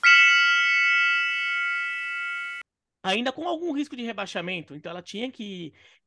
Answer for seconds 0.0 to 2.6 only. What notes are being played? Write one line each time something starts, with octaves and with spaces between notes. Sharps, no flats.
F6 B6 C#7 E7 F#7